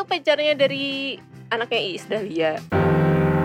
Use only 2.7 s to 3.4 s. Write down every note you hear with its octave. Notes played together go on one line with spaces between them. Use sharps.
G1 F2 D#3 G3